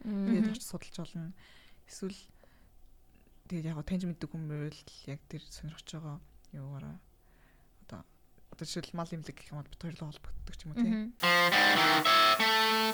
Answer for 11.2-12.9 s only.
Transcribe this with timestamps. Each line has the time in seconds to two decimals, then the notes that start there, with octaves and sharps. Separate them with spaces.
11.23 F3
11.52 G#2 G3
11.76 D#3 E3
12.06 C#5 E5
12.40 A3